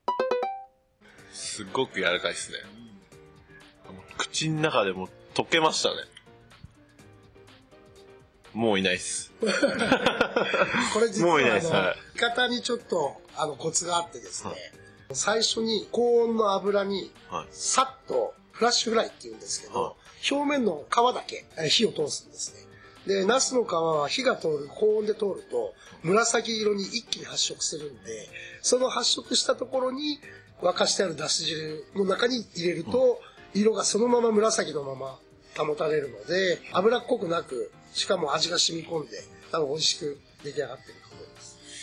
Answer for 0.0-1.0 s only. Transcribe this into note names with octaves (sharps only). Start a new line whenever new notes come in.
B5
C5
B4
G5